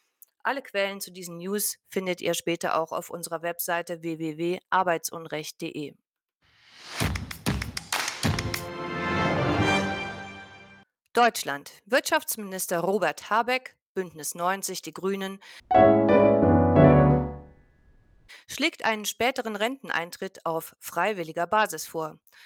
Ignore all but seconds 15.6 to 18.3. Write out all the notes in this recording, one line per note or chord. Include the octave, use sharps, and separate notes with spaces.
F#5
A2 G#3 C#4 E4 C#5 E5
A2 G#3 C#4 E4 B4 D5
B4 D5
F#2 E3 B3 D4
D2 C#3 F#3 B3 D4 C#5 E5
B4 D5
C#5
B4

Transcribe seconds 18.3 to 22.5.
schlägt einen späteren Renteneintritt auf freiwilliger Basis vor.